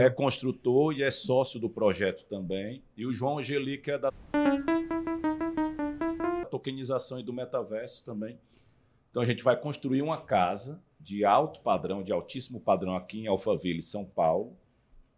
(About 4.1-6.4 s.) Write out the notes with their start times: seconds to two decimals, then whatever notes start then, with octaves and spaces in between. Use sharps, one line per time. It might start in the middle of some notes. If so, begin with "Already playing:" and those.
4.34 D4
4.45 C#4
4.68 E4
4.91 E4
5.07 E4
5.24 D#4
5.41 E4
5.57 D#4
5.79 D4
6.01 E4
6.20 E4
6.24 F4